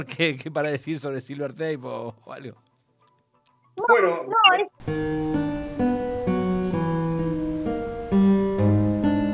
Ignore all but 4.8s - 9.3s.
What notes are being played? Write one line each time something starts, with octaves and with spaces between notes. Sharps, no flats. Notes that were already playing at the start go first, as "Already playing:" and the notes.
D#3
D4
B3
F#3
E3
D#4
A#3
G3
G#2
D4